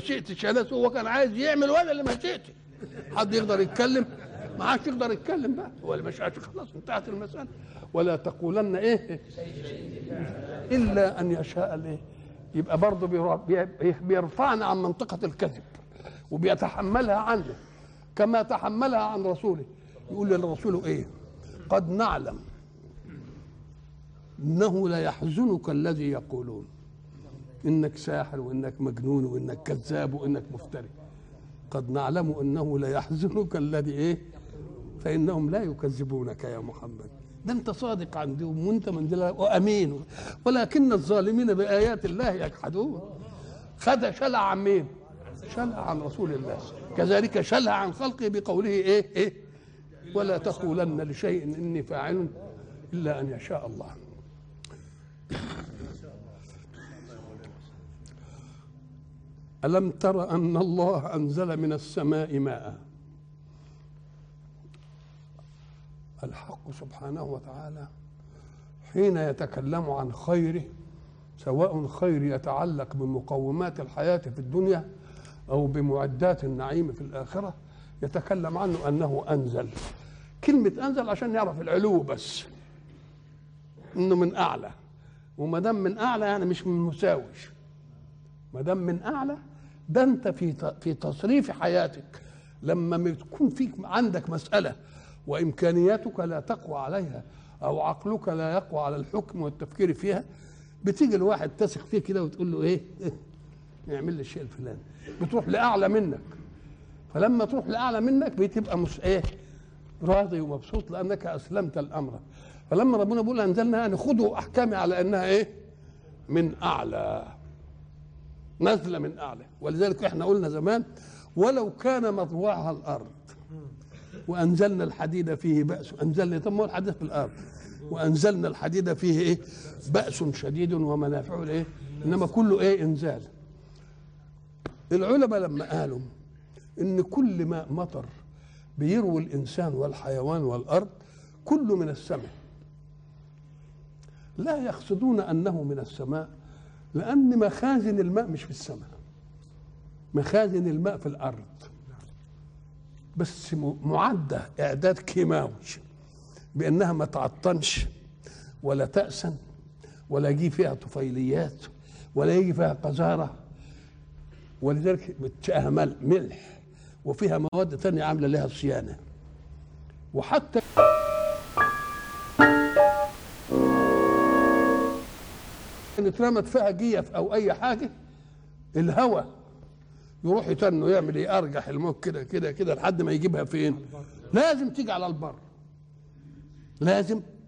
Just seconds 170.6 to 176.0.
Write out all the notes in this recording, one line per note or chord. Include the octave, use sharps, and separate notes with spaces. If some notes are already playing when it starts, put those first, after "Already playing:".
D5 D#5 D6 E6
D6 G#6
D4 A4 F6 G#6 A#6
D5 G#5
C2 A#3 C#5